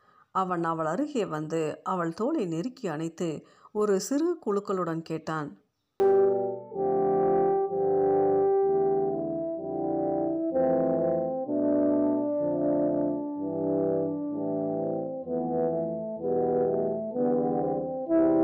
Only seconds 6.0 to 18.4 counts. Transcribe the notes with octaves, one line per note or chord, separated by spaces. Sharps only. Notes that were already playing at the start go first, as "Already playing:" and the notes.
Already playing: B2 G3 G4
A4
F2 D3 F3 A3 G4
G2 D3 F3 G4
E2 D3 A3
E4
F2 D3 G3 E4
F2 E3 A3 C4
C4
B2 A3 D4
F2 D3 A3
D4
G2 E3 G3
A2 E3 G3
C4
F2 E3 A3 B3
A3
E2 B2 G3 B3
A3
E2 D3 G3 B3
C4
E2 C3 G3 E4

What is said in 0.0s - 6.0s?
அவன் அவள் அருகே வந்து அவள் தோலை நெருக்கி அணைத்து ஒரு சிறு குழுக்களுடன் கேட்டான்.